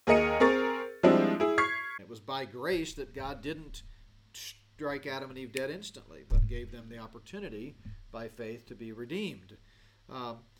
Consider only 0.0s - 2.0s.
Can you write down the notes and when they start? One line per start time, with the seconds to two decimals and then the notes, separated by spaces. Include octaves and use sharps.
0.07 D#2 G#4 A#4 D#5 C#7 D#7
0.40 C4 G#4 A#4 C#6 A6
1.03 F3 G3 G#3 C4 D4 E4
1.40 E4 G#4
1.58 C#6 F6 G#6 B6 C7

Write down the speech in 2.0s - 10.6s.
It was by grace that God didn't strike Adam and Eve dead instantly, but gave them the opportunity by faith to be redeemed. Um,